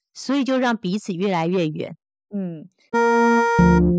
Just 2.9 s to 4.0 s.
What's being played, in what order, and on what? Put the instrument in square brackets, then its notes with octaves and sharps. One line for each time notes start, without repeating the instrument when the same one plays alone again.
[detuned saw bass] A#3 [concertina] A#4
[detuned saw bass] D2 [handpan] F3